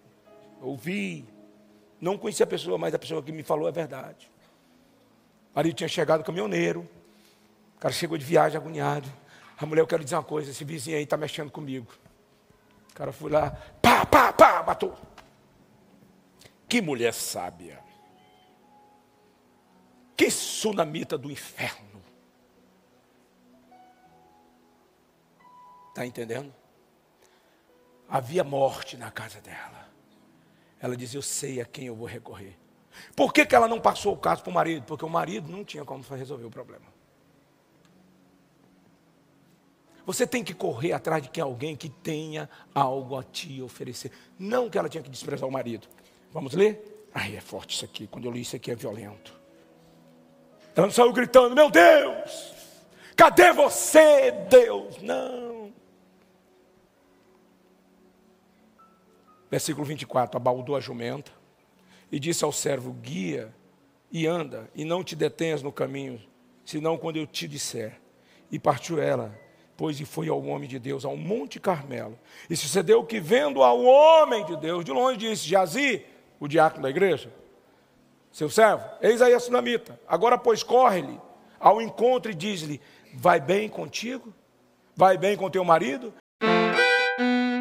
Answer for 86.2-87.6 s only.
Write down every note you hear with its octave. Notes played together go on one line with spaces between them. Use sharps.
F3 A3
B4 G5
B3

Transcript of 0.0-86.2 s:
Ouvi. Não conheci a pessoa, mas a pessoa que me falou é verdade. O marido tinha chegado caminhoneiro. O cara chegou de viagem agoniado. A mulher, eu quero dizer uma coisa: esse vizinho aí está mexendo comigo. O cara foi lá, pá, pá, pá, matou. Que mulher sábia. Que sunamita do inferno. Está entendendo? Havia morte na casa dela. Ela dizia: Eu sei a quem eu vou recorrer. Por que, que ela não passou o caso para o marido? Porque o marido não tinha como resolver o problema. Você tem que correr atrás de alguém que tenha algo a te oferecer. Não que ela tinha que desprezar o marido. Vamos ler? Ai, é forte isso aqui. Quando eu li isso aqui é violento. Ela não saiu gritando: Meu Deus, cadê você, Deus? Não. Versículo 24: Abaldou a jumenta e disse ao servo: Guia e anda, e não te detenhas no caminho, senão quando eu te disser. E partiu ela, pois e foi ao homem de Deus, ao Monte Carmelo. E sucedeu que, vendo ao homem de Deus, de longe disse: Jazi, o diácono da igreja, seu servo, eis aí a sunamita. Agora, pois, corre-lhe ao encontro e diz-lhe: Vai bem contigo? Vai bem com teu marido?